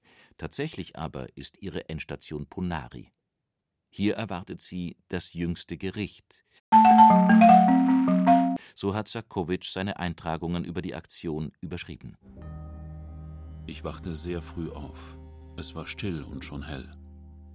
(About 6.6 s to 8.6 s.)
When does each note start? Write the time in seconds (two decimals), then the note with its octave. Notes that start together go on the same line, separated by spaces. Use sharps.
6.72 A3 A5
6.85 F#5
6.91 A3
6.98 A5
7.10 F#3
7.29 A3
7.41 F5
7.49 F#3 F#5
7.68 C4
7.89 C4
8.08 F#3
8.27 C4 F5